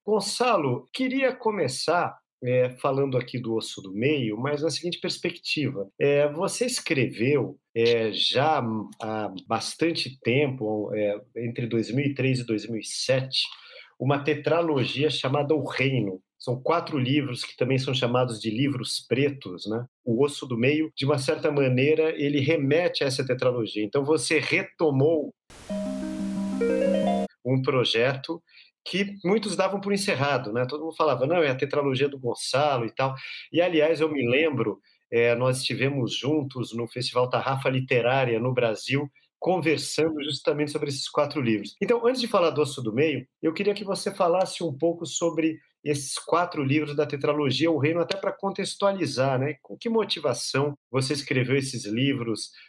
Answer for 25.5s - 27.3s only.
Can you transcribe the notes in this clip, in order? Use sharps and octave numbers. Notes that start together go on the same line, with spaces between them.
G3 D#5
C4
D#4
G3
G3
C4
A#4
D#4 C5
C#5
G3
D#5
G3 F5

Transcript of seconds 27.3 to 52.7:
um projeto que muitos davam por encerrado, né? Todo mundo falava, não, é a tetralogia do Gonçalo e tal. E, aliás, eu me lembro, é, nós estivemos juntos no Festival Tarrafa Literária no Brasil, conversando justamente sobre esses quatro livros. Então, antes de falar do Osso do Meio, eu queria que você falasse um pouco sobre esses quatro livros da tetralogia O Reino, até para contextualizar, né? Com que motivação você escreveu esses livros